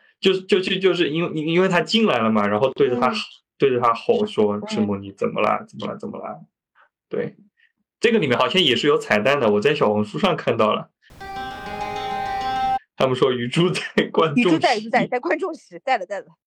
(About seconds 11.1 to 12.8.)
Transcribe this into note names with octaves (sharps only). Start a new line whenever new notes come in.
G4
C4
G#3
G#3
G#3
C4
G#3
G4
C4
C4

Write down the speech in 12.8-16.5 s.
他们说鱼珠在观众鱼珠在，鱼席柱在，在观众席，在的，在的。